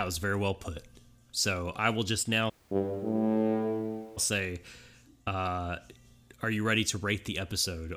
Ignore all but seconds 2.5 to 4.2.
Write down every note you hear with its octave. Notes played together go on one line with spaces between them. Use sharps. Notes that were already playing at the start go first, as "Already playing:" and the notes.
G2
A2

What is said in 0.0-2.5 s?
was very well put. So I will just now